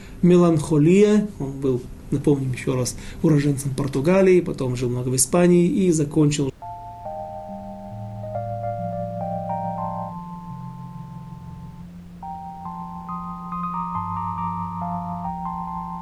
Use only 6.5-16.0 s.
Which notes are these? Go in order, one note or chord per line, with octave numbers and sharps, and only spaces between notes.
A2 F5 A5
G3 D#5 G5
G3
A2
D#5
A2 D5 F5
D5 F5
F3
D5 F5
F3 D#5 G5
G5 A#5
F3
A5 C6
D#3
C3
D#3
F2
F3
F3 G5 A#5
F3 A5 C6
F3 C6 D#6
F3 C6 D#6
D#6
A#5 D6
G2 A5 C6
A#5 D6
F3 A#5 D6
F3 F5 A5
C2 G5 A#5
A5 C6
C2 A5 C6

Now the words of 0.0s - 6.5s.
меланхолия, он был напомним еще раз, уроженцем Португалии, потом жил много в Испании и закончил